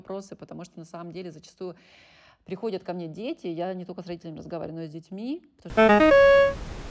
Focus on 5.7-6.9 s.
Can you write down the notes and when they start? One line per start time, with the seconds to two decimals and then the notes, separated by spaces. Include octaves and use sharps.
5.78 A3
5.89 G#3
6.00 D#4
6.11 C#5